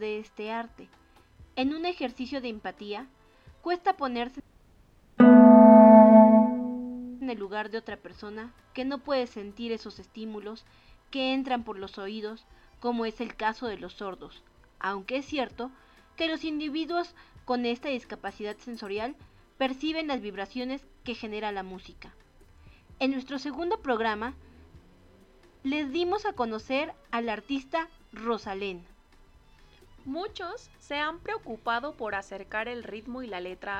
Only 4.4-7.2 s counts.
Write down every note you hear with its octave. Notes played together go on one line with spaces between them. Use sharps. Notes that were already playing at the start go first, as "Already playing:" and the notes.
A3 B3